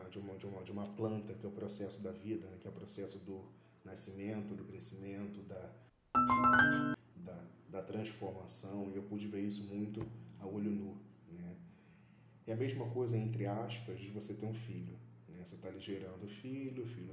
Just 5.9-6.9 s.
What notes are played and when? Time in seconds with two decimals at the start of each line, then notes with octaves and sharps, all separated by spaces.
6.15 B2 E6
6.30 C6
6.37 B2
6.44 E6
6.53 F#6
6.59 D3 G6